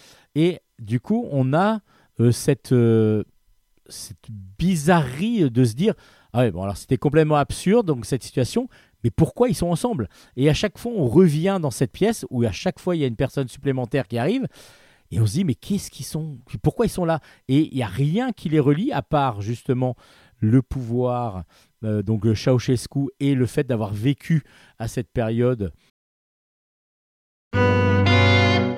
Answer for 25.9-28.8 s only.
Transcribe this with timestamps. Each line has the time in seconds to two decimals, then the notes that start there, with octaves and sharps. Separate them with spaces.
27.54 A#1 G2 B3
28.06 B2 B3 C#4 F4